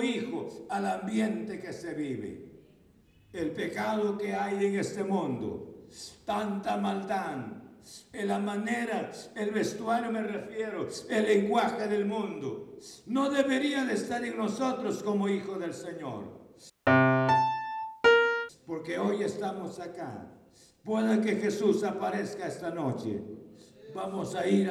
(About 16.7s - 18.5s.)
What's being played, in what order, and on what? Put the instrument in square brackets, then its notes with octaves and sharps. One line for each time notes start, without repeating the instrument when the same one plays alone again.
[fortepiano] C3
A5
A#4